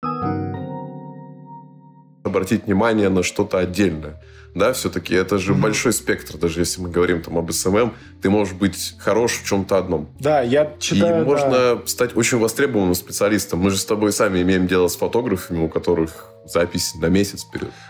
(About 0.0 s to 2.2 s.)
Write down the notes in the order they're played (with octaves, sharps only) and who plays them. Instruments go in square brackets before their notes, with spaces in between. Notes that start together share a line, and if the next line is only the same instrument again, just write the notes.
[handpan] D#3 B3 [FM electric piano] G#5 D#6 E6
[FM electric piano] G2 C#3 D#4 [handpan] F#3 A#4 F#5
[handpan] D3 C4 [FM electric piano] A#5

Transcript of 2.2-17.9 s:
обратить внимание на что-то отдельное да, все-таки это же mm-hmm. большой спектр, даже если мы говорим там об SMM, ты можешь быть хорош в чем-то одном. Да, я читаю, И можно да. стать очень востребованным специалистом. Мы же с тобой сами имеем дело с фотографами, у которых запись на месяц вперед.